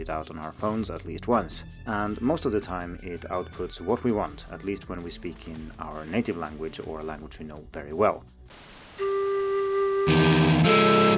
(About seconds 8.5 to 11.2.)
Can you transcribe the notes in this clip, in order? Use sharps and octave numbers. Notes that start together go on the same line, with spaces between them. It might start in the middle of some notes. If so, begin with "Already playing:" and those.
G4
E2 D#3
F3 G#3 A4